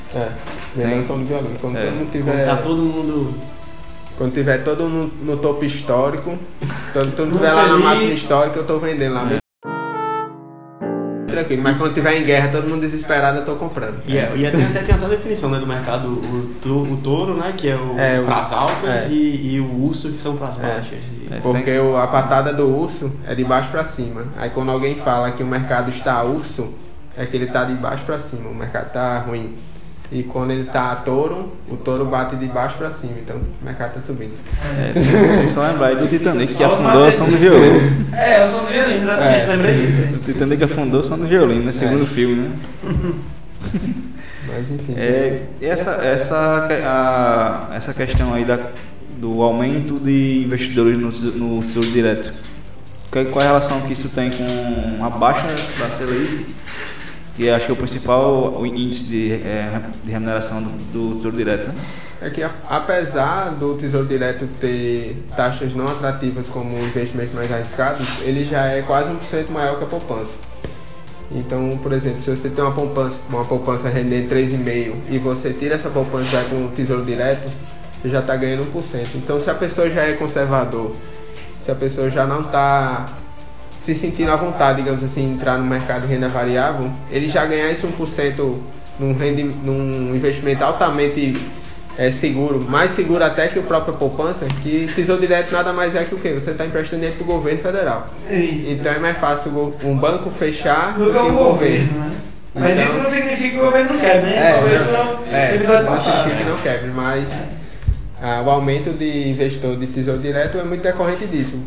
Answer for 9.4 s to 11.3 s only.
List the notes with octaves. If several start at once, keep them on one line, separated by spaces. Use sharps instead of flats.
C#3 E3 G#3 A#4
A4
A#2 F3 A3 D4 G4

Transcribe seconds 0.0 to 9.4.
é. Vendendo Tem- som do violino. Quando é. todo mundo Quando tiver. tá todo mundo. Quando tiver todo no, no topo histórico, mundo Tudo tiver lá na máxima histórica, eu tô vendendo lá, bem É.